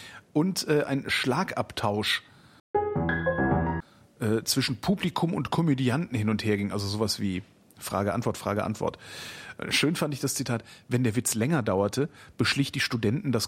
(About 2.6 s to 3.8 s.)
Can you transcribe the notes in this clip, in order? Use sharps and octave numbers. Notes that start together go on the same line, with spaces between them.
G#4
E2
G#6
C5
C2
E2
A#5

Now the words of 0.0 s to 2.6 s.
und äh, ein Schlagabtausch